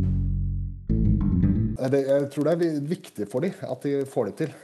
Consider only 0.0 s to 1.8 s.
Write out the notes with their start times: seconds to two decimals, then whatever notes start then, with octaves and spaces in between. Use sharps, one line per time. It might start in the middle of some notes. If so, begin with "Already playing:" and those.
Already playing: F#1 F#2
0.89 A1 A2
1.05 G#1 G#2
1.20 G1 G2
1.32 F2
1.43 G1 G2
1.55 A2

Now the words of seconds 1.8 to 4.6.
det, jeg tror det er viktig for dem at de får det til.